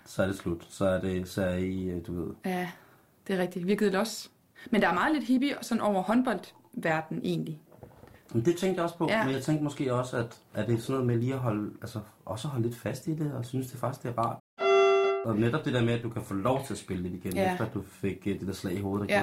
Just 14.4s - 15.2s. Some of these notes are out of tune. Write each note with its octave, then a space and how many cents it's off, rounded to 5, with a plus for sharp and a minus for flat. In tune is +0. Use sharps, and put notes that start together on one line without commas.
G4 +0 F5 -45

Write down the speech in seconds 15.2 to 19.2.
Og netop det der med, at du kan få lov til at spille lidt igen, Ja. efter at du fik øh, det der slag i hovedet, der Ja.